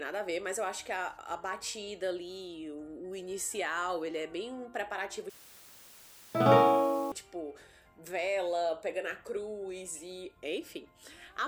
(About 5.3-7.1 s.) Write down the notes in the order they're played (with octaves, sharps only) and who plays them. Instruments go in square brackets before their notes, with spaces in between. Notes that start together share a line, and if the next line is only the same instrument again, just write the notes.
[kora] E4
B3
C#4
A#4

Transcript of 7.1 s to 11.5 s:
tipo, vela, pegando a cruz e. Enfim. A